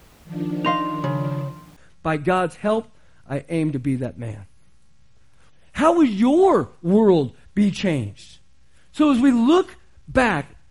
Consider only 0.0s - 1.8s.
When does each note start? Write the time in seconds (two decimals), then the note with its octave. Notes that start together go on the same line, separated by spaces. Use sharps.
0.24 D#3 F3 D4
0.65 D#4 D#5 F5 C6 F7
1.04 C#3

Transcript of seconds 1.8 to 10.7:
By God's help, I aim to be that man. How would your world be changed? So as we look back,